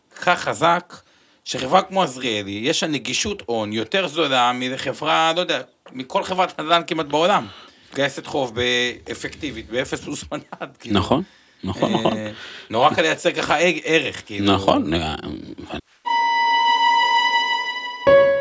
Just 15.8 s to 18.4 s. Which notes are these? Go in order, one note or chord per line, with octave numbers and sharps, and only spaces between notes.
A#5 B5
C#5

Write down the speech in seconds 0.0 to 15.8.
כך חזק, שחברה כמו עזריאלי, יש לה נגישות הון יותר זולה מחברה, לא יודע, מכל חברת נדל"ן כמעט בעולם. גייסת חוב באפקטיבית, באפס פלוס מנד. כאילו. נכון, נכון, נכון. אה, נורא קל לייצר ככה ערך, כאילו. נכון, אני